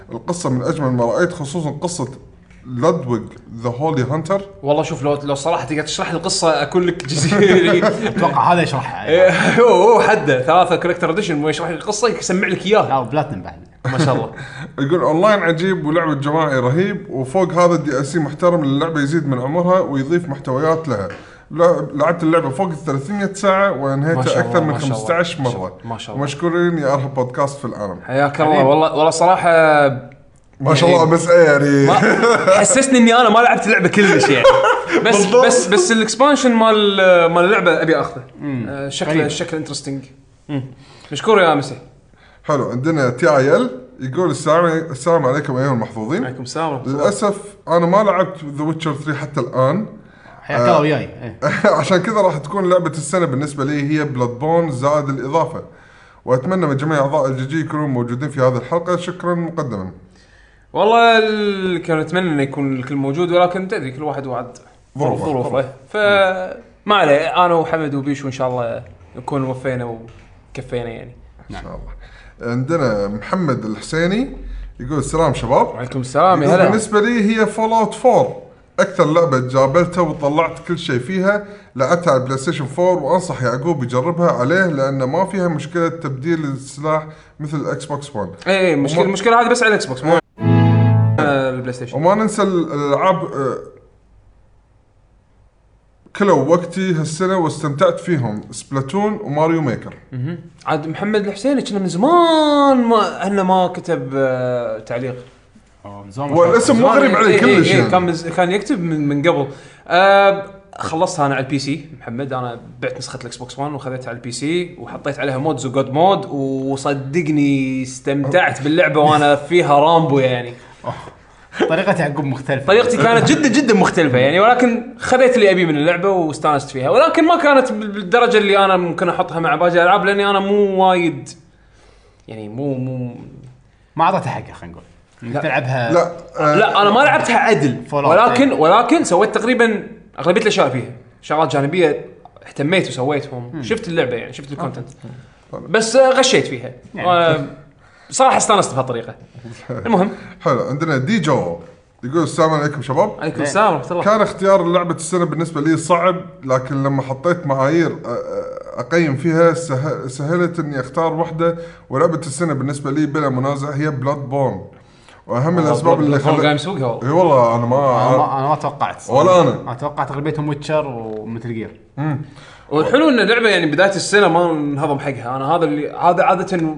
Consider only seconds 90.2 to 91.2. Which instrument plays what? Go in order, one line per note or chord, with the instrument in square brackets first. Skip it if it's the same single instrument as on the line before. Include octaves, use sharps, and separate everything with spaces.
[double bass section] A2 A3 [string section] E3 B3 E4 G#4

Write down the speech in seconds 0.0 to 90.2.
القصة من أجمل ما رأيت خصوصا قصة Ludwig the Holy Hunter. والله شوف لو لو صراحة تقدر تشرح لي القصة أكون لك جزيري. أتوقع هذا يشرحها. هو هو حده ثلاثة collector edition مو يشرح لي القصة يسمع لك إياها. لا بلاتنم بعد. ما شاء الله. يقول أونلاين عجيب ولعبه جماعي رهيب وفوق هذا ال DLC محترم للعبة يزيد من عمرها ويضيف محتويات لها. لع- لعبت اللعبة فوق ال 300 ساعة وانهيتها أكثر من ما شاء الله. 15 مرة. ما شاء الله. مشكورين يا أرهب بودكاست في العالم. حياك الله. والله والله صراحة ما شاء الله يعني- بس إيه يعني؟ حسسني إني أنا ما لعبت اللعبة كلش يعني. بس بالضبط. بس بس ال expansion مال مال اللعبة أبي أخذه. آه، شكله. شكله interesting مشكور يا MSI حلو عندنا TIL يقول السلام السلام عليكم أيها المحظوظين عليكم السلام ورحمة الله. للأسف أنا ما لعبت The Witcher 3 حتى الآن. حياك الله وياي. إيه. عشان كذا راح تكون لعبة السنة بالنسبة لي هي Bloodborne زائد الإضافة. وأتمنى من جميع أعضاء ال GG يكونوا موجودين في هذه الحلقة. شكرا مقدما. والله ال- كان أتمنى إنه يكون الكل موجود ولكن تدري كل واحد وعد. ظروف ظروفه. ظروفه. فما عليه. أنا وحمد وبيشو ان شاء الله نكون وفينا وكفينا يعني. إن شاء الله. عندنا محمد الحسيني يقول السلام شباب. وعليكم السلام يا يقول هلا. بالنسبة لي هي Fallout 4 أكثر لعبة جابلتها وطلعت كل شيء فيها لعبتها على ال PlayStation 4 وأنصح يعقوب يجربها عليه لأن ما فيها مشكلة تبديل السلاح مثل ال Xbox 1 اي اي مشكلة المشكلة هذه بس على ال Xbox مو إيه.